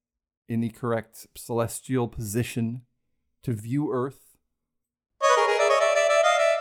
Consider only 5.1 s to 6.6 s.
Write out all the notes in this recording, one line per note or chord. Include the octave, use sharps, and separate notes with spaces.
C#5 D#5
B4
G#4 A#4
G#4 A#4
D5 E5
C#5 D#5
D5 E5
D5 E5
D5 E5
D#5 F5
D5 E5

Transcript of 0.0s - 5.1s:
in the correct celestial position to view Earth.